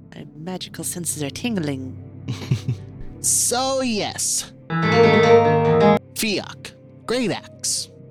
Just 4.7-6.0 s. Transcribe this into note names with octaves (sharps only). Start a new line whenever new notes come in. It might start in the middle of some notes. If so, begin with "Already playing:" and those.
Already playing: E3
G#2 A3
A#3
D#3 A3
A3
G#2 A#3
D#3
E2
G#3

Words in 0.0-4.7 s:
My magical senses are tingling. So, yes,